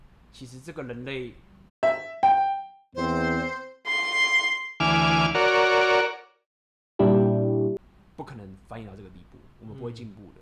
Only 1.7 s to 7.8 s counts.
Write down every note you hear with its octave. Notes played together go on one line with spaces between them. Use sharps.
E5
G5
E2 C4 C5
C6
D2 E3 G#5 D6 F6
F#4 A#4 C#5 D5
A#2 G3 D4 E4 G4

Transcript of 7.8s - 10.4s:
不可能繁衍到这个地步，我们不会进步的。